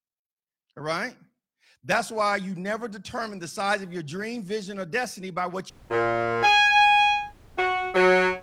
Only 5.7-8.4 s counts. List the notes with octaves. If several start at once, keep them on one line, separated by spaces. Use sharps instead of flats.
A#2
G#5
F#4
F#3